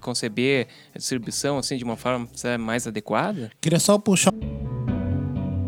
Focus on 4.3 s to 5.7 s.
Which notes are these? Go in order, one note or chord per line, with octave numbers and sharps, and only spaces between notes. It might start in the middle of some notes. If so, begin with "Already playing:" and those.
Already playing: A3
C#2
B2
F#2 B3
C#3
F#2